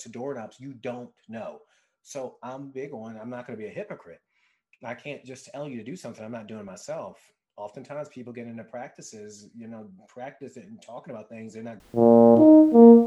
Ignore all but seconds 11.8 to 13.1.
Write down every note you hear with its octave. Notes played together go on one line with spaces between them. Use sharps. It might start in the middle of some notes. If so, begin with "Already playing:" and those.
A#2
D#4
A#3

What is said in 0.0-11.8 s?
the doorknobs, you don't know. So I'm big on. I'm not going to be a hypocrite. I can't just tell you to do something I'm not doing myself. Oftentimes, people get into practices, you know, practice it and talking about things they're not